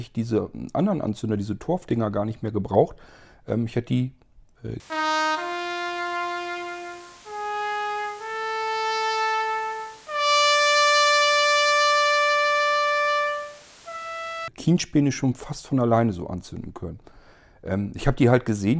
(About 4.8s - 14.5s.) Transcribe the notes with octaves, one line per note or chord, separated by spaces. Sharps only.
D#4
F4
G#4
A4
D5
E5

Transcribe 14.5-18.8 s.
Kienspäne schon fast von alleine so anzünden können. Ähm, ich habe die halt gesehen,